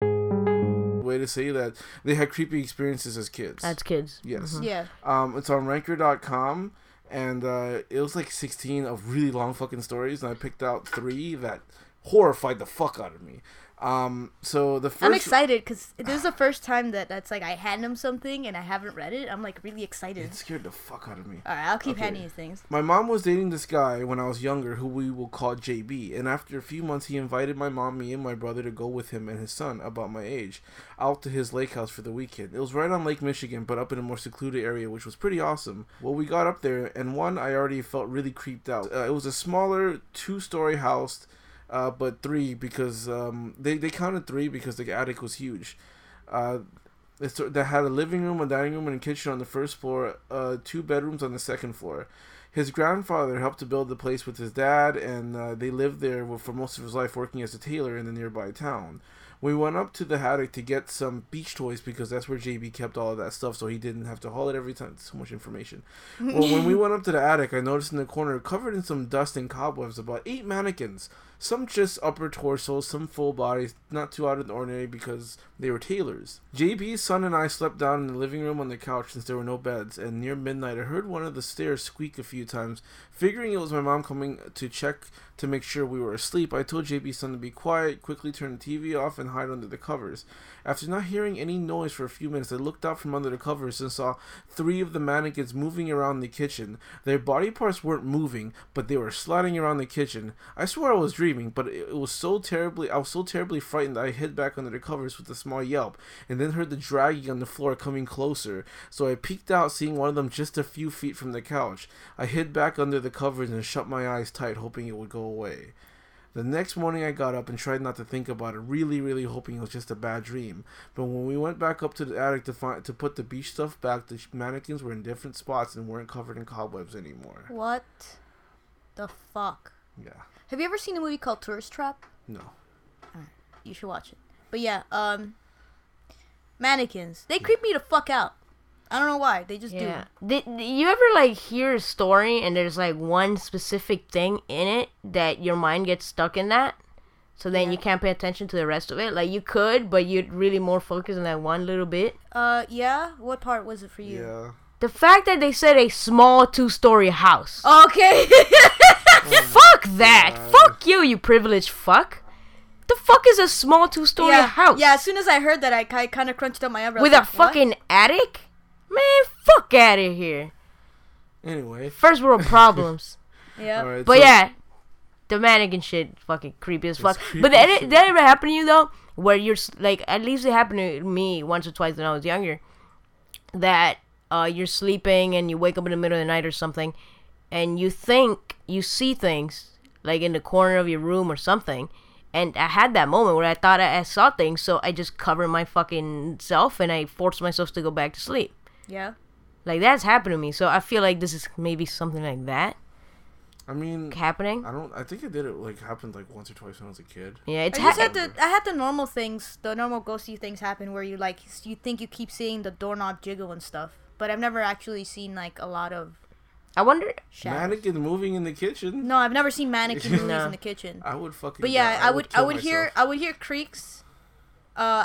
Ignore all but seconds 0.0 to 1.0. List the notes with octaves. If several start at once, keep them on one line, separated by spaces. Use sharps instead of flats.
G#2 G#4
G3
G#4
G#2